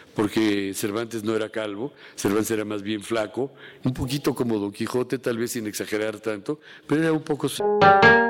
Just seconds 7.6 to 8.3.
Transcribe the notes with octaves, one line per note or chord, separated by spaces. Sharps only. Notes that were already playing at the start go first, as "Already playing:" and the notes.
Already playing: G#3
G3
A#3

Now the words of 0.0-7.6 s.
porque Cervantes no era calvo, Cervantes era más bien flaco, un poquito como Don Quijote, tal vez sin exagerar tanto, pero era un poco su